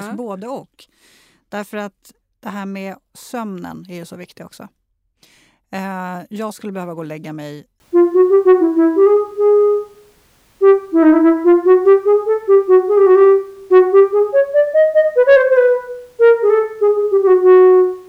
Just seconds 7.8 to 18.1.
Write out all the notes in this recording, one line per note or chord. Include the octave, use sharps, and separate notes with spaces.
F4
F#4
G4
F#4
E4
E4
G4
G#4
G#4
G4
E4
D#4
E4
E4
F4
F#4
G4
G#4
A4
G4
F#4
G#4
G4
F#4
G4
F#4
G4
G#4
C#5
D5
D#5
D#5
B4
C#5
C5
C5
B4
A#4
G#4
A4
G#4
G#4
G4
G4
F#4
F#4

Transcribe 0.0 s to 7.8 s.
Uh -huh. Både och. Därför att det här med sömnen är ju så viktigt också. Eh, jag skulle behöva gå och lägga mig